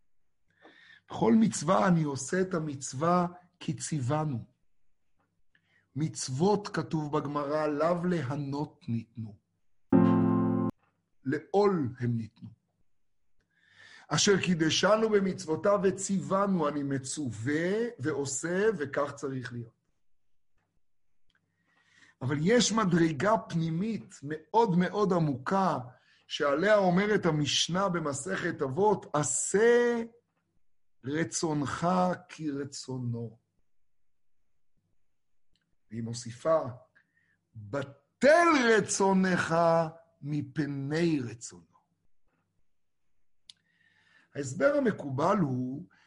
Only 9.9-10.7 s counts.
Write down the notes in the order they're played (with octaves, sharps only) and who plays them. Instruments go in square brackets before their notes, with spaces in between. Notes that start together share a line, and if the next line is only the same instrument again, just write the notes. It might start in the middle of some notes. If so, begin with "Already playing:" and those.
[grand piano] A2 F3 C4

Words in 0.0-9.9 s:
בכל מצווה אני עושה את המצווה כי ציוונו. מצוות, כתוב בגמרא, לאו להנות ניתנו,